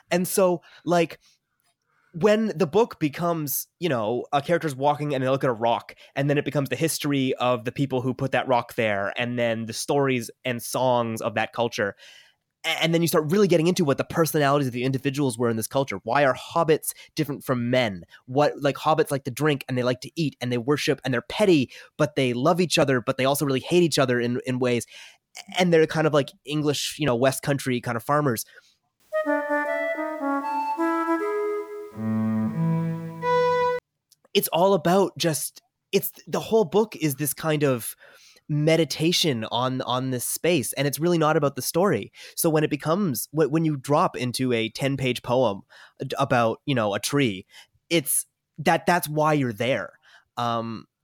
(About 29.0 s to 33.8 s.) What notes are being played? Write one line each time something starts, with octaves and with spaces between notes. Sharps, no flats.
D#5
D4
D4
E5
D#4
C#4
A5
E4
E4
G#4
A2
E3
B4